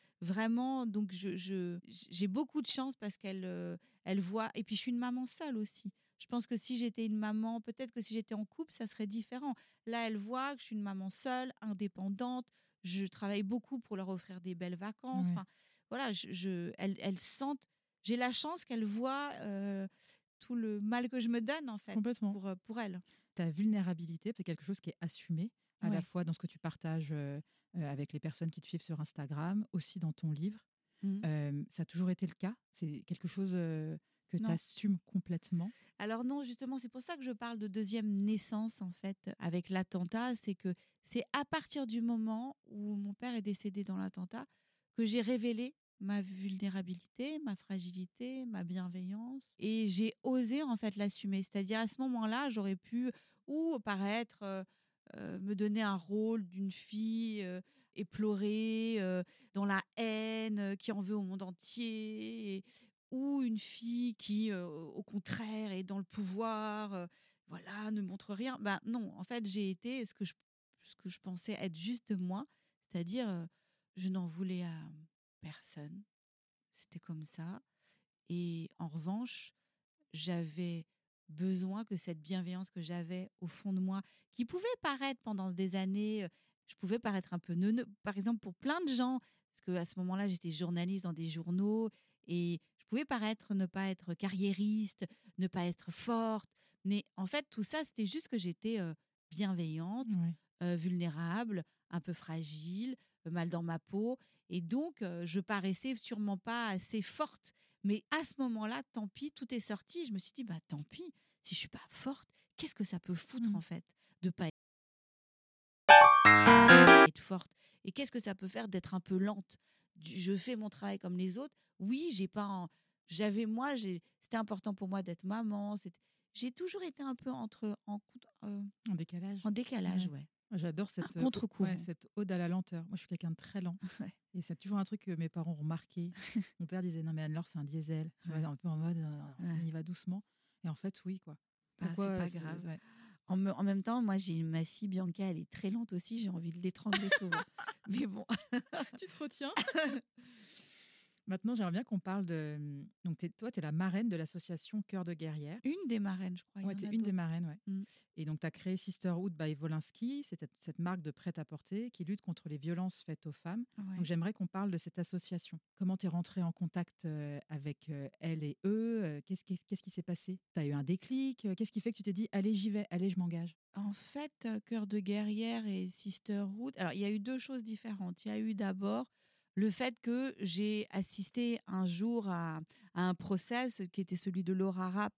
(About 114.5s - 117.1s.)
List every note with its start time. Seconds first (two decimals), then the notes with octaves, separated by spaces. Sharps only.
115.89 D5 F#5 G#5 A5 G6
116.01 C#6 D6
116.25 G#2 E6 A#6 C7
116.46 C2 A#3 B5
116.68 F3 B3 C4 F6 G#6
116.87 C#4 E4 G4 A#4 G5